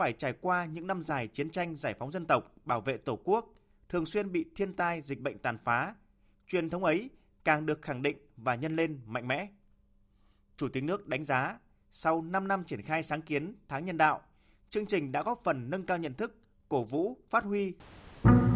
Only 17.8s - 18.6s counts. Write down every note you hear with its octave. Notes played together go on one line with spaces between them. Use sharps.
A#1 A#2 F#3 B3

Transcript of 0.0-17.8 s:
phải trải qua những năm dài chiến tranh giải phóng dân tộc, bảo vệ Tổ quốc, thường xuyên bị thiên tai, dịch bệnh tàn phá. Truyền thống ấy càng được khẳng định và nhân lên mạnh mẽ. Chủ tịch nước đánh giá, sau 5 năm triển khai sáng kiến tháng nhân đạo, chương trình đã góp phần nâng cao nhận thức, cổ vũ, phát huy,